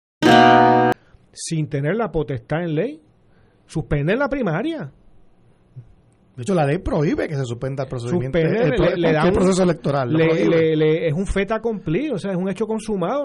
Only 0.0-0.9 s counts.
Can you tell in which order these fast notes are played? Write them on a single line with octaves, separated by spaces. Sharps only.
D#4 B2 A#3 B3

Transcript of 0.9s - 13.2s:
sin tener la potestad en ley, suspenden la primaria. De hecho, la ley prohíbe que se suspenda el procedimiento, le, da un, proceso electoral. es un feta cumplido, o sea, es un hecho consumado.